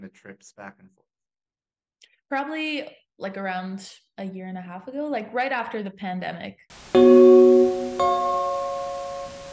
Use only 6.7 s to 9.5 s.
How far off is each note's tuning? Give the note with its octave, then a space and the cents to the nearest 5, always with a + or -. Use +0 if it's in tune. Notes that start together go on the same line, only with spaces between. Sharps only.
B3 +0 F#4 -5 C#5 -30
C#5 +0 F5 +25 C#6 -45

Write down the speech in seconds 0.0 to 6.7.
the trips back and forth? Probably like around a year and a half ago, like right after the pandemic.